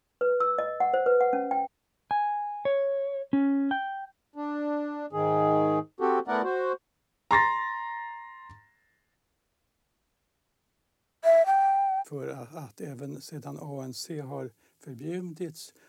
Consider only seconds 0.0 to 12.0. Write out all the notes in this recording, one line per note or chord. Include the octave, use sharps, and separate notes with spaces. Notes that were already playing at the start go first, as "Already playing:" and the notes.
B4
E6
D#5
F#5
C5
B4
F#5
C#4
G5
G#5
C#5
C#4
G5
D4
G#2 D#3 G#4
C4 F#4 G4 A4
A3 B3 E4 A#4 D5 F#5
F#4 C5
A#5 C6 A6 A#6
E5
G5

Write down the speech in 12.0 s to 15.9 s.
för att, att även sedan ANC har förbjudits